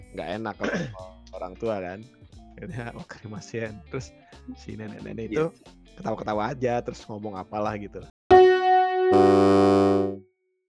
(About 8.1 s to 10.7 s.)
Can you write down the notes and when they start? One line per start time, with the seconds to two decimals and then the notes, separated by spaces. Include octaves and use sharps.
8.31 F#4
9.12 G2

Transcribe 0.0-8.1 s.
nggak enak kalau orang tua kan. Akhirnya wakarimasen. Terus si nenek-nenek itu ketawa-ketawa aja terus ngomong apalah gitu.